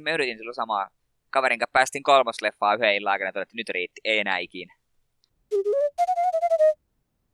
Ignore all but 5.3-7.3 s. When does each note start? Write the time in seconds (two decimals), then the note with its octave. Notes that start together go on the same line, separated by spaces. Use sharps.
5.52 G#4
5.55 G4
5.65 G#4
5.73 C#5
5.81 D5
5.98 F5
6.08 F#5
6.16 F5
6.24 F#5
6.33 E5
6.41 F5
6.50 E5
6.59 D#5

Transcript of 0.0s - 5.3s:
me yritin silloin samaa. Kaverin kanssa päästiin kolmas leffaa yhden illan aikana, että nyt riitti, ei enää ikinä.